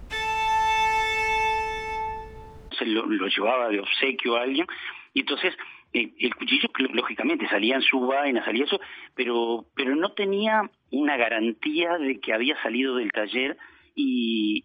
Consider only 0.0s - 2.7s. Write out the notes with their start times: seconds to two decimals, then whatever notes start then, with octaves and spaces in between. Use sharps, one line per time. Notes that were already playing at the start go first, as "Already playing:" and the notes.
0.11 A4 A5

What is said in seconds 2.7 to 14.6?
se lo, llevaba de obsequio a alguien, y entonces eh, el cuchillo lógicamente salía en su vaina, salía eso, pero, pero no tenía una garantía de que había salido del taller y,